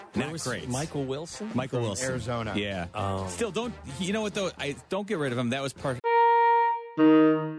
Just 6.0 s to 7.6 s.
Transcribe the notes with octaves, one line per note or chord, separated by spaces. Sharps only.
A#4
D#3